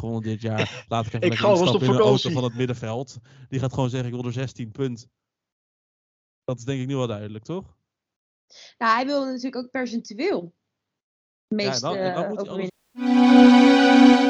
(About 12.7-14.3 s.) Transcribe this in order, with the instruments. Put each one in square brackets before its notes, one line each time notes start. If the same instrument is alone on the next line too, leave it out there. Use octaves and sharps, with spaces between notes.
[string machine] B3 C#4 B4 F#5 G5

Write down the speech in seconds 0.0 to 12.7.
gewonnen dit jaar, laat ik even Ik lekker ga op in een auto van het middenveld. Die gaat gewoon zeggen, ik wil er 16 punt. Dat is denk ik nu wel duidelijk, toch? Nou, hij wil natuurlijk ook percentueel. De Ja, dan, dan eh, moet hij alles